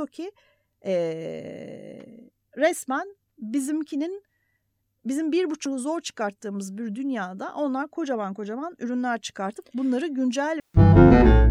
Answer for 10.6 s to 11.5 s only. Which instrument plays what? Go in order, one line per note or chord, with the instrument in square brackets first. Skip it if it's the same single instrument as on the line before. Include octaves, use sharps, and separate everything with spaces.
[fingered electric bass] G2 D#3 G3 [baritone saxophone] E3
[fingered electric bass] G1 D3 [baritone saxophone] F2
[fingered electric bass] E1 A3 [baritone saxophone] B2
[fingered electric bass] A#1 [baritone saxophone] A2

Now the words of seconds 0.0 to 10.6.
hockey e, resmen bizimkinin bizim bir buçuğu zor çıkarttığımız bir dünyada onlar kocaman kocaman ürünler çıkartıp bunları güncel